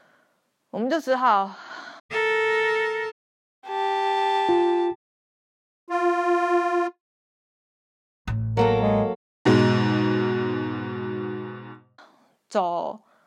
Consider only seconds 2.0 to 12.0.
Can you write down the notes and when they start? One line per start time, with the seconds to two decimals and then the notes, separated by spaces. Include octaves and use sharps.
2.11 A4 A#4
3.68 G4 A5
4.49 F4
5.90 F4
8.27 A1
8.57 F#3 A#3 A4 A#4
8.82 G#3
9.45 G#2 B2 G#3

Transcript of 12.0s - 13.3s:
走，